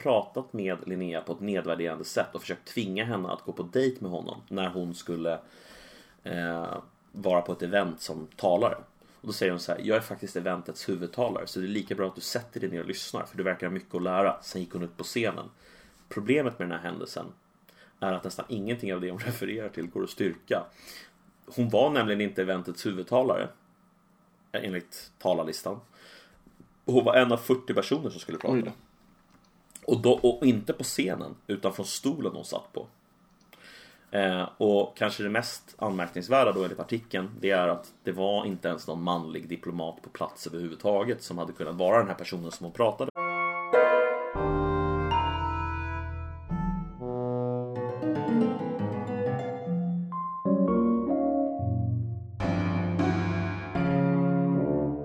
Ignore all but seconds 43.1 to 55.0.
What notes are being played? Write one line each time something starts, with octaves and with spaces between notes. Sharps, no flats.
F3 F5 C#6
B3 F4 B4 C5 D#5
E1 D#3 A#3 D4 G4 C5
D3 E4 B4 A#5
D#1 E3 F#3 A4
B2
B2
C5
D#4
D3
A#3
C4
E3
G#2
B2
B3
C3
F5
F3
C6
F#3 G3 C#4 F#4 C#5 D5
C#2 A#3 F4 A#4 C#6
C#4 D#4 C#5 D#5 F5
F#2 A#2
A1 G2 F3 C4 D4
D2 E3 F#4
C#3 F3 F5 D7
D2